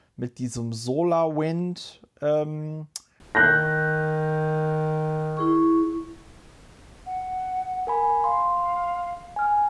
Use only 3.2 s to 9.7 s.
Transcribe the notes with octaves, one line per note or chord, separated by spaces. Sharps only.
D#3 F#6 G6 A#6
E4 G#4 C#6
F#5
A#4 G#5 B5
F5 C6
G#5 F6